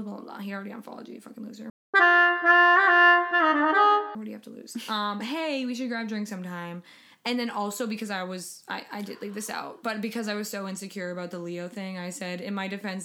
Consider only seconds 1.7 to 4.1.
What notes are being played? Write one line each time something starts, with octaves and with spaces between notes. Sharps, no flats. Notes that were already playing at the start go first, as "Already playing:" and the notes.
G4
F4
F4
G4
F4
F4
D#4
D4
D#4
G4
G#4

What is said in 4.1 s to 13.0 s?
What do you have to lose? Um, hey, we should grab drinks sometime. And then also because I was, I, I did leave this out, but because I was so insecure about the Leo thing, I said, in my defense,